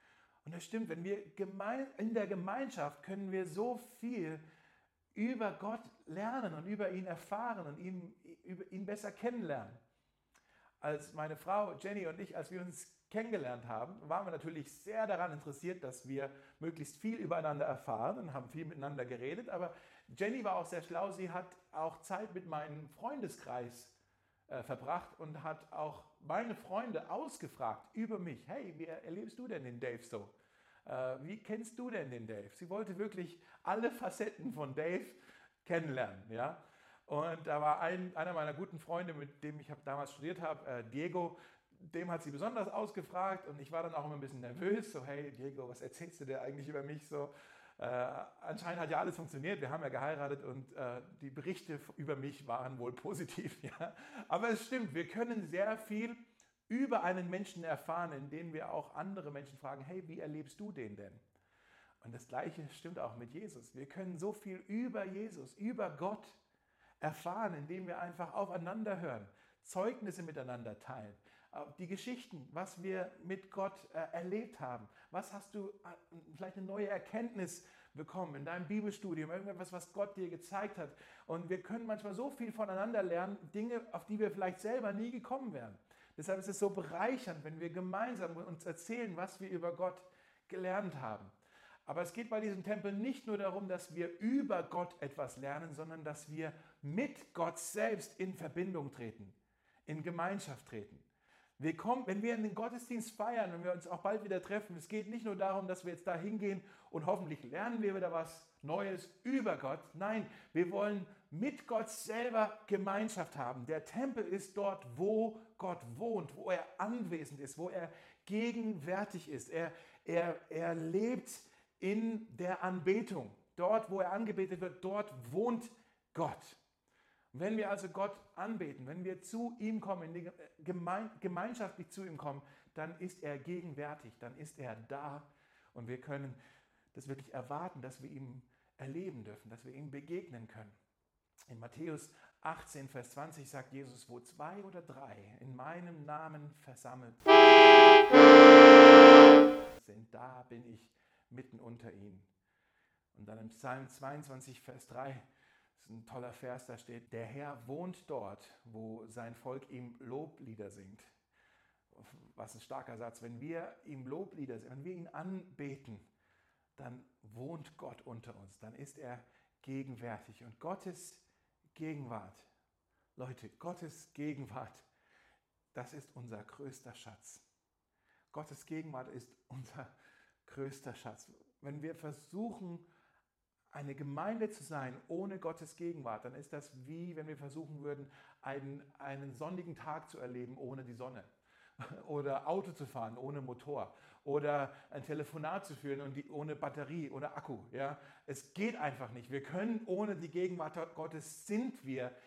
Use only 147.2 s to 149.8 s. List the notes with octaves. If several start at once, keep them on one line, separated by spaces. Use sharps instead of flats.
E4 G4 G#4
D3 A#3 C4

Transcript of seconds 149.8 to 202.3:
sind, da bin ich mitten unter ihnen. Und dann im Psalm 22, Vers 3 das ist ein toller Vers, da steht, der Herr wohnt dort, wo sein Volk ihm Loblieder singt. Was ein starker Satz. Wenn wir ihm Loblieder singen, wenn wir ihn anbeten, dann wohnt Gott unter uns, dann ist er gegenwärtig. Und Gottes Gegenwart, Leute, Gottes Gegenwart, das ist unser größter Schatz. Gottes Gegenwart ist unser größter Schatz. Wenn wir versuchen, eine Gemeinde zu sein ohne Gottes Gegenwart, dann ist das wie wenn wir versuchen würden, einen, einen sonnigen Tag zu erleben ohne die Sonne. Oder Auto zu fahren ohne Motor. Oder ein Telefonat zu führen und die, ohne Batterie, ohne Akku. Ja? Es geht einfach nicht. Wir können ohne die Gegenwart Gottes sind wir